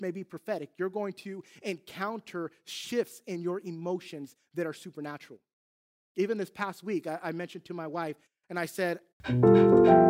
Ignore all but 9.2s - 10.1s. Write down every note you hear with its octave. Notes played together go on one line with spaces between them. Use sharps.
B2
G3 F4 A4
G3
B3 F4 A4
F3 E5 G5